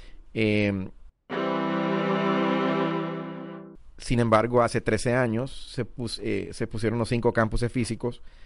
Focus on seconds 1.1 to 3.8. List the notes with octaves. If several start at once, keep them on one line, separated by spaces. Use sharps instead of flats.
E3 G3 C4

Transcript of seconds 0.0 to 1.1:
Eh,